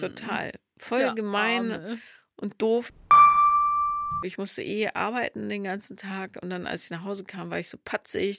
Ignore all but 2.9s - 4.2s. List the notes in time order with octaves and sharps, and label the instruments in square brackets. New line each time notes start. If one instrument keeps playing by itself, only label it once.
[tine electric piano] D6